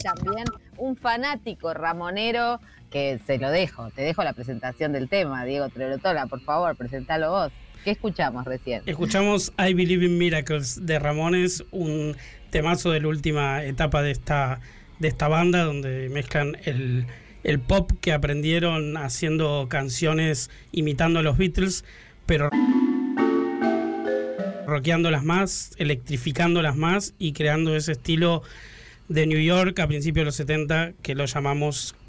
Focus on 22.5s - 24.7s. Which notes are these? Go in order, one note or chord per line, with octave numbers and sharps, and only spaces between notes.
A3 B3 C4 D4 D#4
C4 F4
A#3 C#4 F4 F#4 A4
A#3 E4 G4 E5 F#5 G5
G#4 C5
F#3 G3 D5